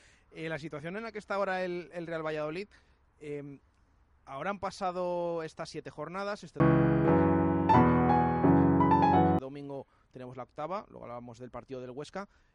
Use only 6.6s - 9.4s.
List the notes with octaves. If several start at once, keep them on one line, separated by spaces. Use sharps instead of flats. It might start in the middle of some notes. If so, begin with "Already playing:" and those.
Already playing: C#2 C#3 E3 C#6
F#2 E3
A5
E2 B2 B5
G#5
F#2 C#3 E3
B5
A5
G#5
F#2 E3 F#5